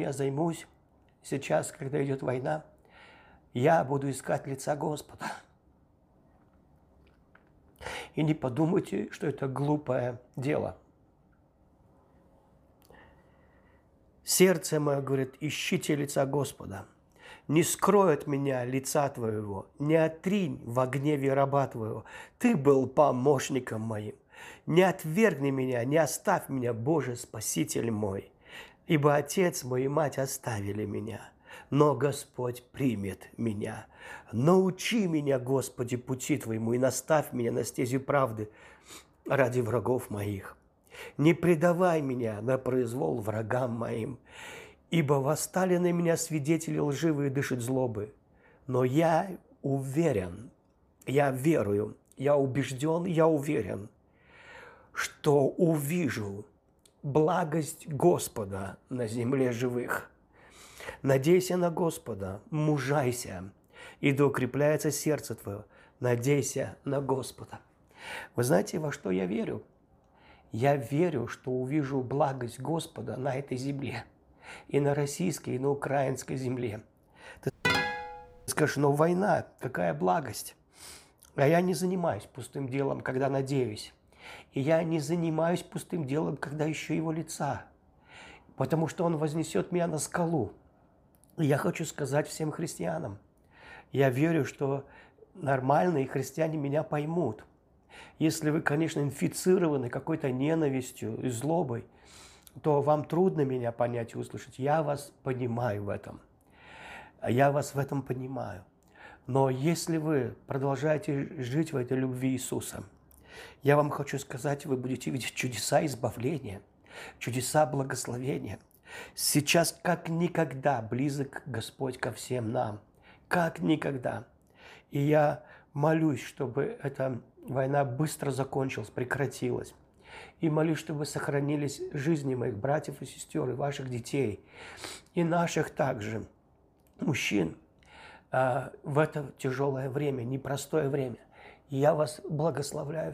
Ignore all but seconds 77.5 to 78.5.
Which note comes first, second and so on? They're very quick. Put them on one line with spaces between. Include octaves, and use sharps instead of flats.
B4 F5 G#5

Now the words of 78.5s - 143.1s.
скажешь, но война, какая благость? А я не занимаюсь пустым делом, когда надеюсь. И я не занимаюсь пустым делом, когда ищу его лица. Потому что он вознесет меня на скалу. И я хочу сказать всем христианам, я верю, что нормальные христиане меня поймут– если вы, конечно, инфицированы какой-то ненавистью и злобой, то вам трудно меня понять и услышать. Я вас понимаю в этом. Я вас в этом понимаю. Но если вы продолжаете жить в этой любви Иисуса, я вам хочу сказать, вы будете видеть чудеса избавления, чудеса благословения. Сейчас как никогда близок Господь ко всем нам. Как никогда. И я молюсь, чтобы эта война быстро закончилась, прекратилась. И молюсь, чтобы сохранились жизни моих братьев и сестер, и ваших детей, и наших также, мужчин, а, в это тяжелое время, непростое время. Я вас благословляю